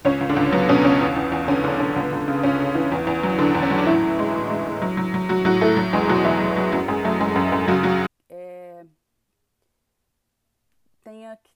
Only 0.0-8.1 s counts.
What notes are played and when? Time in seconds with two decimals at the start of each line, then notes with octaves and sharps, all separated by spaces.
0.05 C#2 C#4 C#5
0.21 C#2
0.29 D3 D4
0.37 C#2
0.52 F#3 B3
0.69 B2 C#4
0.84 C#2 C#4
1.01 E2
1.16 E2
1.32 E2
1.48 D3 C#4
1.64 D3 D4
1.80 D3 C#4
1.96 C#2 B3
2.12 C#2
2.28 C#3
2.43 C#2 C#4
2.60 C#3
2.75 E3
2.92 E2
3.07 E2
3.23 F#3
3.38 D3 D4
3.55 E2
3.63 C#4
3.71 F#3
3.78 D4
3.87 A2 E3 E4
4.02 A2
4.19 G#3
4.34 A2
4.50 G#3
4.65 A2
4.82 F#3
4.97 F#3
5.14 F#3
5.29 F#3 F#4
5.45 A2 F#3 F#4
5.61 A2 A3 A4
5.77 F#3
5.93 E2 G#3 G#4
6.09 B2 F#3 F#4
6.25 E2 E3 E4
6.40 F#3
6.57 F#3
6.72 F#2 F#3 F#4
6.88 F#2 G#3 G#4
7.05 F#3 A3 A4
7.20 F#2 G#3 G#4
7.36 F#2
7.52 F#2
7.68 C#3 F#3 F#4
7.83 F#3 F#4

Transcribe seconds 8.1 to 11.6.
é, tenha que